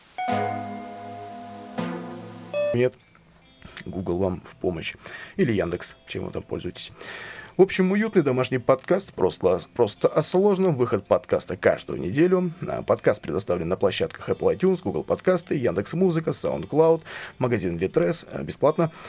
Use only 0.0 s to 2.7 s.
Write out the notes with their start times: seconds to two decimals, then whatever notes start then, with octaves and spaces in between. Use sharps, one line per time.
0.18 F#5
0.28 G#2 G#3 B3 F5
1.78 A2 F3 B3
2.54 D5